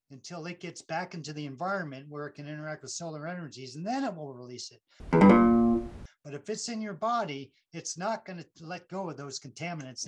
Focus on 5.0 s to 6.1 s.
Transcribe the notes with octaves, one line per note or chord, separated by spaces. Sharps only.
E2
G2
A#2